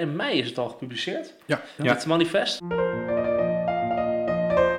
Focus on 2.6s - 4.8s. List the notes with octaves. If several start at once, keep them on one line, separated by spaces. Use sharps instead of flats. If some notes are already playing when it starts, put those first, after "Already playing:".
Already playing: F3
A#4
C5
A#2
D5
D#5
D5
F3 D#5
F5
A#2
F5
D#5
F3 D#5
D5
C5